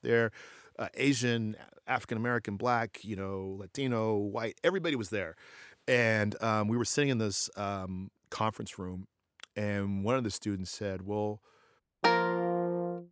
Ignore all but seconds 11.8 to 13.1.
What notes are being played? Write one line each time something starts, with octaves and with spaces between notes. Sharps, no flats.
F3 A#3 F4 A#4